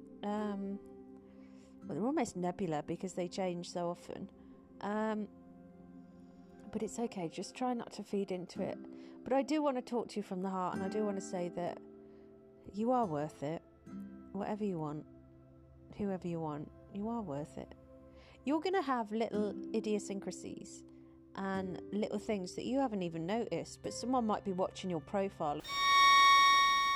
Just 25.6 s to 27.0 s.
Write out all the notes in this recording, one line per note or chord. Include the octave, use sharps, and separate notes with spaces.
C#6 A#6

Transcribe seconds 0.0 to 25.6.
um, well, they're almost nebula because they change so often. Um, but it's okay, just try not to feed into it. But I do want to talk to you from the heart, and I do want to say that you are worth it. Whatever you want, whoever you want, you are worth it. you're going to have little idiosyncrasies and little things that you haven't even noticed, but someone might be watching your profile